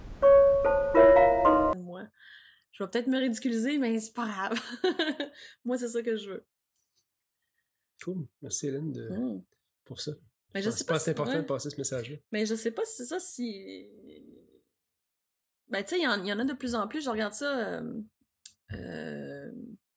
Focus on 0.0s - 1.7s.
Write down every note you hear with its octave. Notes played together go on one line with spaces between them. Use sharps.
C#5 C#6
A4 C5 A5
E4 F4 A#4 C5 C#5 E5
F5 A#5
D#4 A4 B4 D#5 C6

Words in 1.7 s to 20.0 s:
de moi. Je vais peut-être me ridiculiser, mais c'est pas grave. moi, c'est ça que je veux. Cool. Merci Hélène de- Mm. pour ça. Mais je Je sais pas si- c'est important ouais. de passer ce message-là. Mais je sais pas si c'est ça, si... Ben, tu sais, il y, y en a de plus en plus. Je regarde ça... Euh, euh,